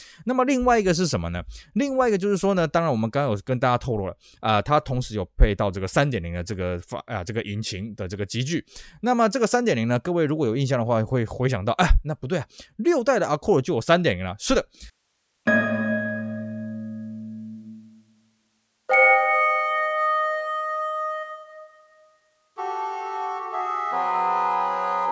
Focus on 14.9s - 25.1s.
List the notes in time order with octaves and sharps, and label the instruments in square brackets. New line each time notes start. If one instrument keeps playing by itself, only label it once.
[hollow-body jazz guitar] A2 [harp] D#5 G#6
[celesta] C5 G5 C#7 [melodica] D#5
[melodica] F#4 G4 A4
F#4 G#4 E5
F#3 C4 G#4 B4